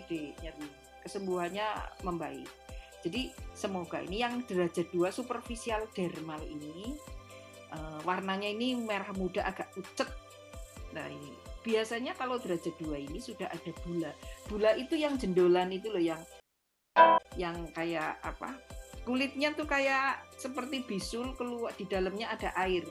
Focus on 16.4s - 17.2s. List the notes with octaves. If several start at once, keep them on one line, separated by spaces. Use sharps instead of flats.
D#3 G#3 B3 E4 C5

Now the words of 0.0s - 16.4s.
deh, nyeri. Kesembuhannya membaik. Jadi semoga ini yang derajat 2 superficial dermal ini uh, warnanya ini merah muda agak pucet. Nah ini biasanya kalau derajat 2 ini sudah ada bula. Bula itu yang jendolan itu loh yang